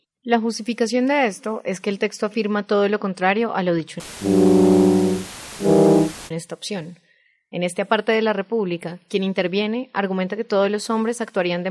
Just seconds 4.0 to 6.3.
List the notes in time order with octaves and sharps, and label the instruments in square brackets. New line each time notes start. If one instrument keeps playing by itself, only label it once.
[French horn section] G2 F#3
D#3 E3 G3